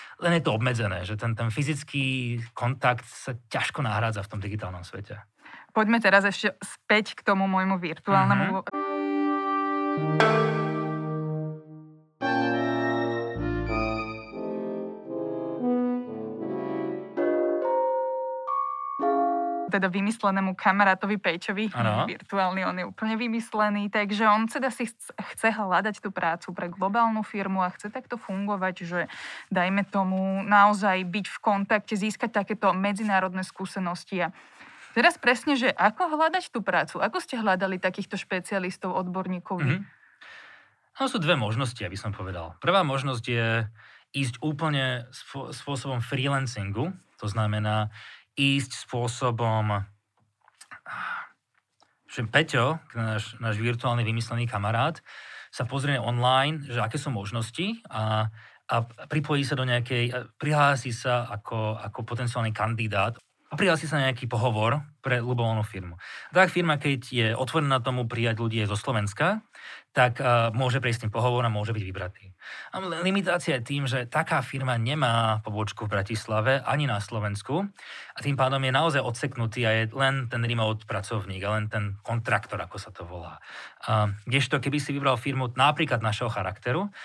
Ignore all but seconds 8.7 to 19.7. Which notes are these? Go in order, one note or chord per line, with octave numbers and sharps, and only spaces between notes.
D4 G4
D#3
A3
A#2 C#4 C#5 G5 A5
E5 A#6
A1 D4 F4
A2 D#6 D7
E3 F3 A3 C4 D#4 G4
C3 D#3 C#4 E4 G#4 C5
B3
A2 D3
C#3 G3 A3 C4 E4 F#4
D4 F4 G4 B4 C#5 D#5
C5 A#5
C#6 D6
C#4 E4 G#4 F5